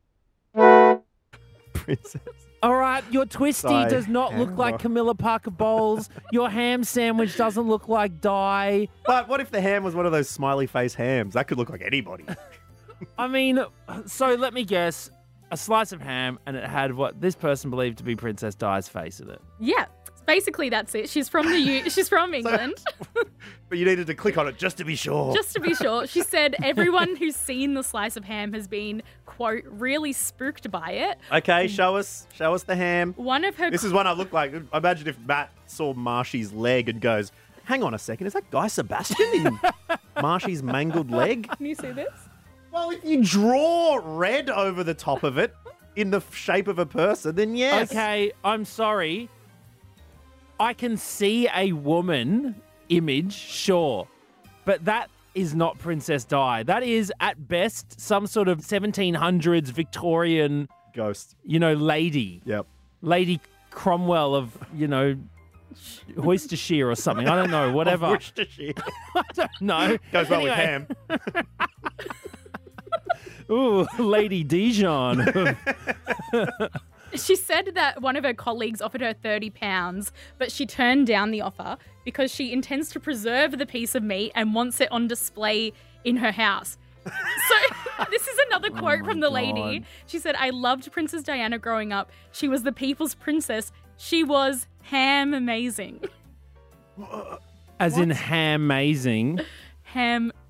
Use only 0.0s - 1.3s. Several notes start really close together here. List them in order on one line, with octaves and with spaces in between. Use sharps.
A3 B4 F#4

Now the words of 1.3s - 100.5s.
Princess. All right, your twisty Di does not look like Hammer. Camilla Parker Bowles. your ham sandwich doesn't look like Di. But what if the ham was one of those smiley face hams? That could look like anybody. I mean, so let me guess. A slice of ham, and it had what this person believed to be Princess Di's face in it. Yeah, basically that's it. She's from the U- she's from England. but you needed to click on it just to be sure. Just to be sure, she said everyone who's seen the slice of ham has been quote really spooked by it. Okay, show us, show us the ham. One of her This is one I look like. Imagine if Matt saw Marshy's leg and goes, "Hang on a second, is that Guy Sebastian in Marshy's mangled leg?" Can you see this? Well, if you draw red over the top of it in the shape of a person, then yes. Okay, I'm sorry. I can see a woman image, sure. But that is not Princess Di. That is at best some sort of 1700s Victorian, Ghost. you know, lady, Yep. Lady Cromwell of, you know, Worcestershire or something. I don't know, whatever. Worcestershire. I don't know. Goes well Anyway, with ham. Ooh, Lady Dijon. She said that one of her colleagues offered her £30, but she turned down the offer because she intends to preserve the piece of meat and wants it on display in her house. So, this is another oh quote from the lady. She said, I loved Princess Diana growing up. She was the people's princess. She was ham amazing. As in ham amazing. Ham,